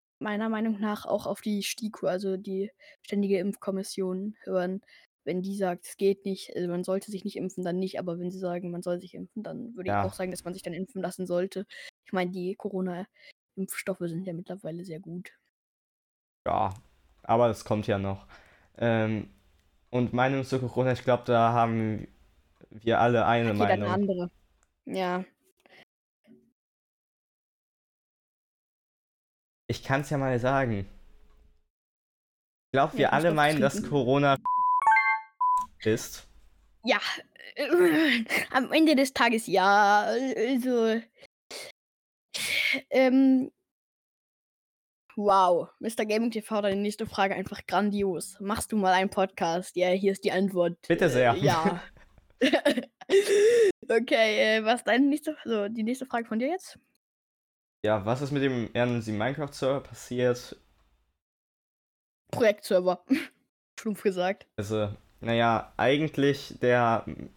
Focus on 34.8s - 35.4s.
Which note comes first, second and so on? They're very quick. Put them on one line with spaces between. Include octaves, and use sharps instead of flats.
C#6 A5 G6 C7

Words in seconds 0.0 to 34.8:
meiner Meinung nach auch auf die STIKO, also die Ständige Impfkommission, hören. Wenn die sagt, es geht nicht, also man sollte sich nicht impfen, dann nicht. Aber wenn sie sagen, man soll sich impfen, dann würde ja. ich auch sagen, dass man sich dann impfen lassen sollte. Ich meine, die Corona-Impfstoffe sind ja mittlerweile sehr gut. Ja, aber es kommt ja noch. Ähm, und Meinung zu Corona, ich glaube, da haben wir alle eine Hat Meinung. Eine andere. Ja. Ich kann es ja mal sagen. Ich glaube, wir ja, alle meinen, dass Corona